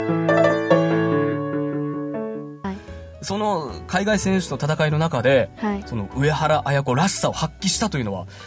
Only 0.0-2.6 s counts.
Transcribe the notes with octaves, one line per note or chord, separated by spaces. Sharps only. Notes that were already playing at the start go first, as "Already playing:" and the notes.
Already playing: A2 E5
E3
A2 D5
E5
D5
A2
E3 C#5
A2
D3
D3
D3
D3
D3
A3
D3